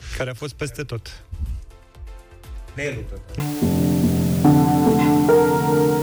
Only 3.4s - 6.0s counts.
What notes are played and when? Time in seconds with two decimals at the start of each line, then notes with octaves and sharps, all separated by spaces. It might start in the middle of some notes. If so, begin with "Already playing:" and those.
Already playing: D3
3.62 F1
4.03 F1
4.44 D3
4.86 A3
5.29 A#4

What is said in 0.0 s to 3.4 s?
Care a fost peste tot. Nelu Tătaru.